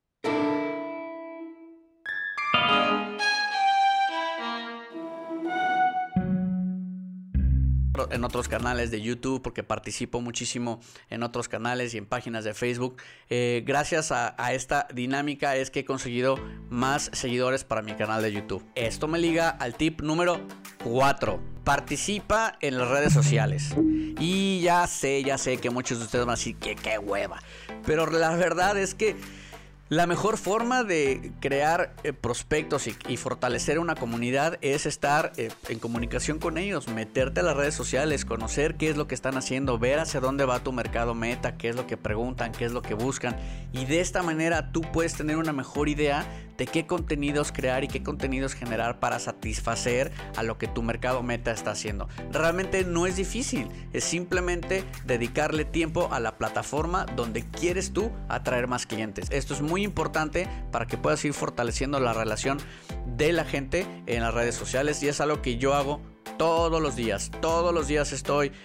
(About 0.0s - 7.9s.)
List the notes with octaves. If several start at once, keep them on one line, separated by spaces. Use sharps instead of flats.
D4 E4 A4 A#4
G#6 A6
D6 C7 D7
B3 D#5 F5
G#3 D4 G#4
G#5
G5
E4
A#3
E4
F#5
F#3
C2